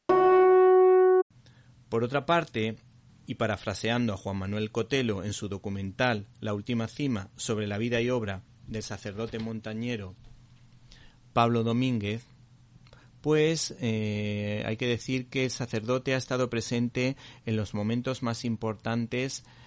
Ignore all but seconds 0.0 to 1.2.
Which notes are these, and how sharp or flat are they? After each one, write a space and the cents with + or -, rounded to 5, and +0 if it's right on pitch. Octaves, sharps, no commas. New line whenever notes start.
F#4 +5